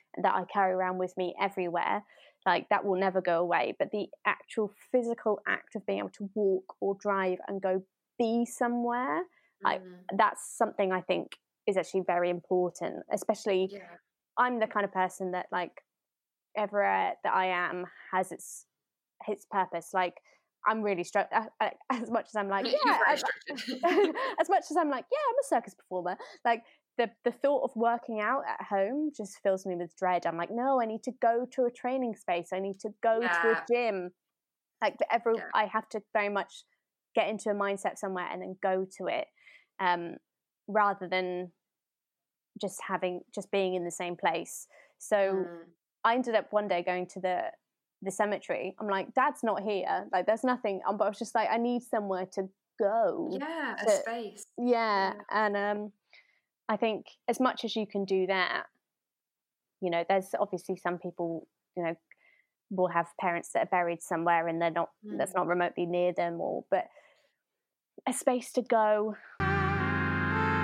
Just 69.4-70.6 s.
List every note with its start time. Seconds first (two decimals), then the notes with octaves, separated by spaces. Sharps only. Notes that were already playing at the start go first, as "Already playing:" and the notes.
Already playing: F2 D3 G3 G4
69.78 F#2 D#3 G#3 C4 F4
70.32 A4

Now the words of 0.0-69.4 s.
that I carry around with me everywhere like that will never go away but the actual physical act of being able to walk or drive and go be somewhere like Mm, that's something i think is actually very important especially yeah. I'm the kind of person that like everywhere that i am has its its purpose like i'm really struck as much as i'm like yeah structured. as much as i'm like yeah i'm a circus performer like the the thought of working out at home just fills me with dread. I'm like, no, I need to go to a training space. I need to go to a gym. Like every, Yeah. I have to very much get into a mindset somewhere and then go to it, um, rather than just having just being in the same place. So Mm, I ended up one day going to the the cemetery. I'm like, Dad's not here. Like, there's nothing. Um, but I was just like, I need somewhere to go yeah, a space. yeah, Yeah. and um, I think as much as you can do that, you know, there's obviously some people, you know, will have parents that are buried somewhere and they're not that's Mm. not remotely near them, or but a space to go